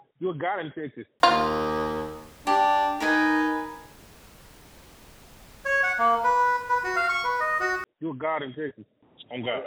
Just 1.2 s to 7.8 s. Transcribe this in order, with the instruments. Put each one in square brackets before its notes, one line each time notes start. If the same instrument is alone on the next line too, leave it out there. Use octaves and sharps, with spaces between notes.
[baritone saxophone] D#2 [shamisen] F4
[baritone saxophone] D4 [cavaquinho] G4
[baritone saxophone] D#4 [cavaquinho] A#4 B4 G#5
[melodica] C#5
F#5
A#3
B4
B4
F#4
F5
C#6
B4
D#5
F#4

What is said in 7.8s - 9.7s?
You a god in Texas. On God.